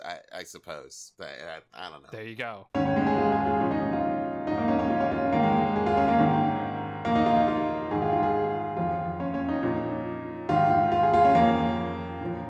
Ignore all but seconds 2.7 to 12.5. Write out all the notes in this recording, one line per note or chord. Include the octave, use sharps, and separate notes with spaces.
G#2 D#3 C#4
C#4
G#3
G#4
F4
G#4
F4
A#2 F3 C#4
D#4
F4
G#2 F3 D#4
A#3
C#4
C#4
F4
C#4
F4
G#2 D#3 A#3
G#3
G#4
F4
C#4
A#3
G#2 D#3
A#2 F3 A#3
D#4
F4
D#4
F4
G#2 D#3 G#4
F4
F4
G#4
F2 F3 F4
C#4
C#4
D#4
A#2 F3
G#2 D#3 F4
F4
F4
G#4
F4
C#4
F2 F3 A#3
A#2 F3